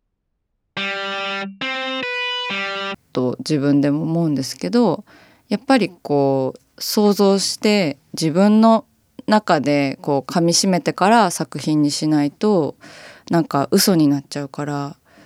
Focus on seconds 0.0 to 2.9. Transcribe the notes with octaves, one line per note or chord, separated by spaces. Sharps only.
G3
C4
B4
G3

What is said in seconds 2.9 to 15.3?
と自分でも思うんですけどやっぱりこう想像して自分の中でこう噛みしめてから作品にしないとなんか嘘になっちゃうから